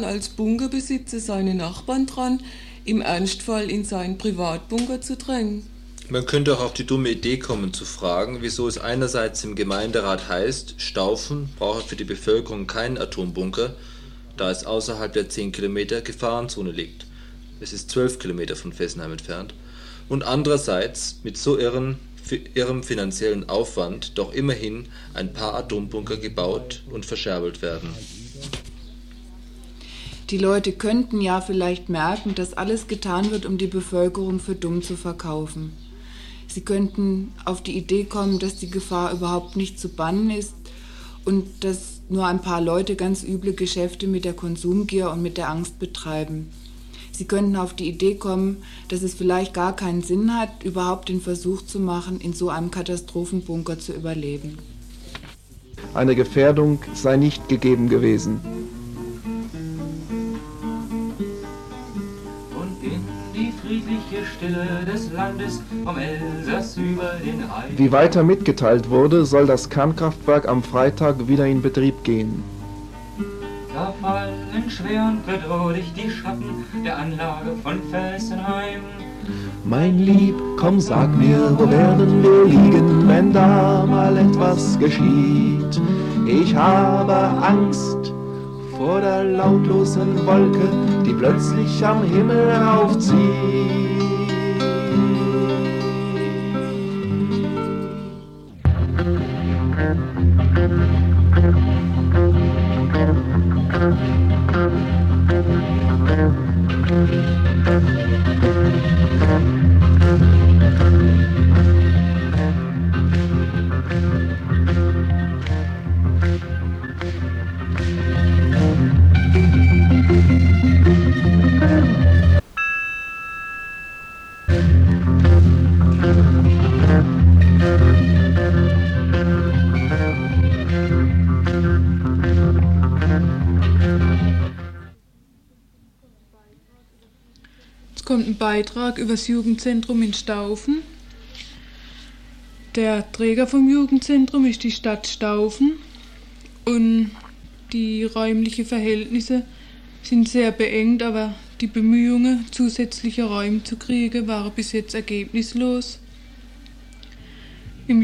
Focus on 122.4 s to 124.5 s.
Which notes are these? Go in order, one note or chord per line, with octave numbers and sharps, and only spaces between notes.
E6 G#6 E7